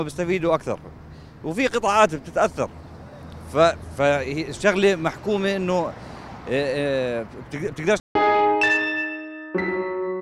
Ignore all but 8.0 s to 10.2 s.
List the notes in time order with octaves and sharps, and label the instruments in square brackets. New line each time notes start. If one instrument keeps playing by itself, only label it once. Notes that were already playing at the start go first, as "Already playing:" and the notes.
[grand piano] D#4 [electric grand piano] G#4
[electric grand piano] A6 E7
[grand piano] F#3 B6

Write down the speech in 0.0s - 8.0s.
بيستفيدوا أكثر وفي قطاعات بتتأثر. ف فهي الشغله محكومة إنه بتق- بتقدرش